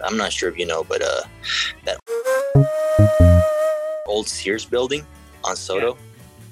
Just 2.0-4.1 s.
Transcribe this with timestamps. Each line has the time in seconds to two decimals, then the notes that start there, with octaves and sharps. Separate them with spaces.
2.08 A#4
2.24 C5
2.40 C#5
2.55 C#3 D#5
2.99 G#2
3.20 F2